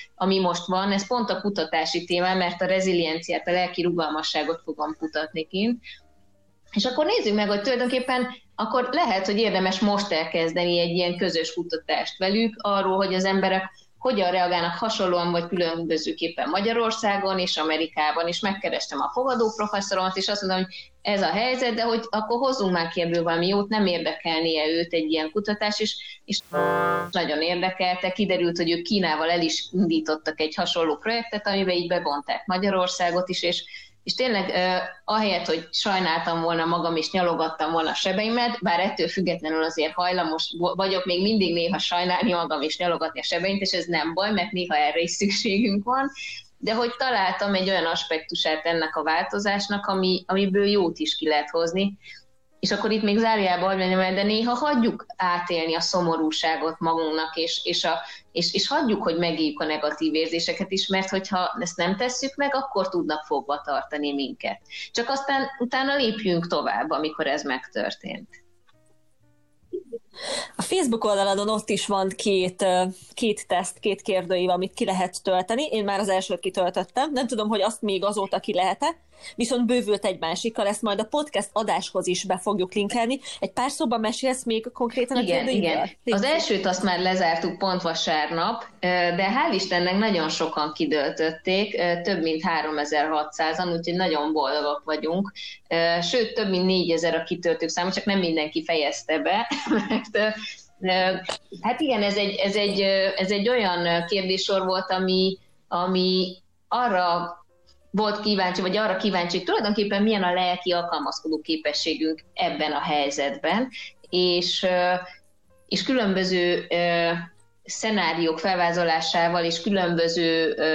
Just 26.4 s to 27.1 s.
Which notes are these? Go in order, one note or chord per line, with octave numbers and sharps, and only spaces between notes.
G2 D3 F3